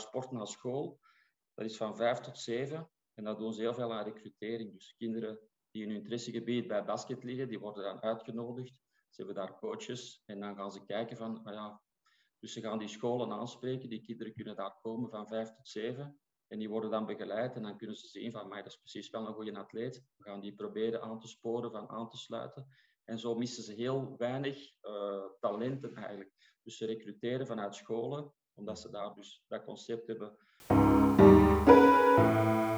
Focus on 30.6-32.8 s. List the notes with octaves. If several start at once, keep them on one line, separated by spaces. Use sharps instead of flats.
C#2 G#2
D#2 G#2 G3
C#4 G#4 A#4 B4
A2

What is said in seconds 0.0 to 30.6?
sport na school. Dat is van vijf tot zeven. En dat doen ze heel veel aan recrutering. Dus kinderen die in hun interessegebied bij basket liggen, die worden dan uitgenodigd. Ze hebben daar coaches en dan gaan ze kijken van, ah ja, dus ze gaan die scholen aanspreken. Die kinderen kunnen daar komen van vijf tot zeven. En die worden dan begeleid en dan kunnen ze zien van, maar dat is precies wel een goede atleet. We gaan die proberen aan te sporen, van aan te sluiten. En zo missen ze heel weinig uh, talenten eigenlijk. Dus ze recruteren vanuit scholen, omdat ze daar dus dat concept hebben,